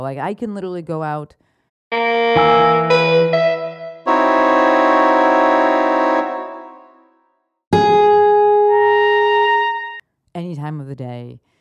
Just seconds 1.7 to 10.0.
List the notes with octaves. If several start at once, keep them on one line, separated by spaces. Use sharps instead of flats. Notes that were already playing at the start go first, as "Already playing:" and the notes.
A#3
E3 G#5 E6
B4
E5
C4 D#4 E4 F#4 C#5
G#4
A#5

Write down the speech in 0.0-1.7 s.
Like, I can literally go out